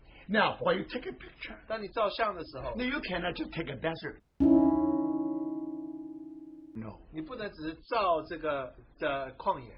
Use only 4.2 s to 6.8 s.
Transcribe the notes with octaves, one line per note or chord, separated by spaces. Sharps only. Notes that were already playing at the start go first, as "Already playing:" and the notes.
C#4 D#4 E4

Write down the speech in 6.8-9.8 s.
No. 你不能只是照这个的旷野。